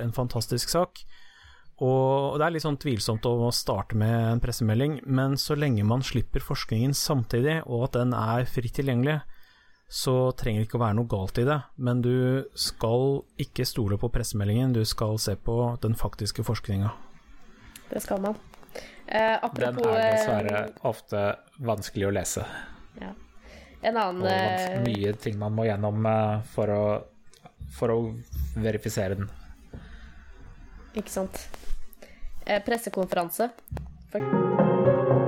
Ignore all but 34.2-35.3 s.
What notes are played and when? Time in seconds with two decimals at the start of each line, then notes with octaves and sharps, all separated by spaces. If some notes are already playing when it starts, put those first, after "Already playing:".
Already playing: C3 G#4
34.33 F#3 A#4
34.52 A#4
34.59 F#3 C5
34.85 C3 C#5
35.10 C3 C5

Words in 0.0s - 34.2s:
en fantastisk sak. Og det er litt sånn tvilsomt å starte med en pressemelding, men så lenge man slipper forskningen samtidig, og at den er fritt tilgjengelig, så trenger det ikke å være noe galt i det. Men du skal ikke stole på pressemeldingen, du skal se på den faktiske forskninga. Det skal man. Eh, apropos Den er dessverre eh, ofte vanskelig å lese. Ja. En annen Og eh, mye ting man må gjennom eh, for å, for å verifisere den. Ikke sant. Eh, pressekonferanse, for